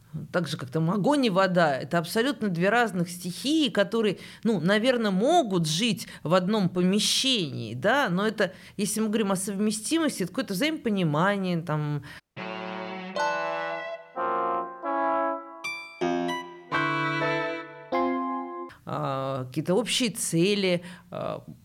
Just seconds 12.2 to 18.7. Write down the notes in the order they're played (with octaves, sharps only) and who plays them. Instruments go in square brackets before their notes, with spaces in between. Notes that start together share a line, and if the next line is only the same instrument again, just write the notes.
[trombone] A2 [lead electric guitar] F#3
[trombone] E3 [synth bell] D5 A5 [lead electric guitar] E5 [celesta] C6 F#6
[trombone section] F#2 F3 A#3 C4
C#4 E4
[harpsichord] D6
F2
B5
[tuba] D3 [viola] E4 [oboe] B4 [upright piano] C6 C#6 G6
[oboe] A4 [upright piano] B4 E5
[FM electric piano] C4 F4 G#5 C6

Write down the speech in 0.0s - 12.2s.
так же, как там огонь и вода. Это абсолютно две разных стихии, которые, ну, наверное, могут жить в одном помещении, да, но это, если мы говорим о совместимости, это какое-то взаимопонимание, там,